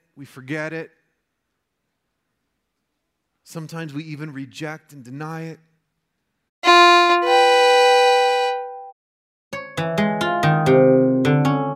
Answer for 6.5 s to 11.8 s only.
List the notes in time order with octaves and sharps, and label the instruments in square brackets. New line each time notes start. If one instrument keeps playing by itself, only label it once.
[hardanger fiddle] F4
B4 G5
[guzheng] C#5
E3
G#3
F4
D#3
C3
D3
C#4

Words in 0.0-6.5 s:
We forget it. Sometimes we even reject and deny it.